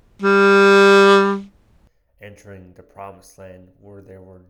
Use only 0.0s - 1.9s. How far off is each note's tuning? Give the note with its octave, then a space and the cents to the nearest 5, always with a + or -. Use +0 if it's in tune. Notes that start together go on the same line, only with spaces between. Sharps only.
G3 +15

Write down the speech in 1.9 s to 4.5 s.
entering the promised land where there were